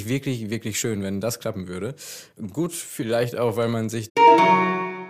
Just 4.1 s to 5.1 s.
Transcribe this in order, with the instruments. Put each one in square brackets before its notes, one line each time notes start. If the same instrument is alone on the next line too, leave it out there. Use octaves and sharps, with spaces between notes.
[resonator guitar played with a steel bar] A#4
E4
F#3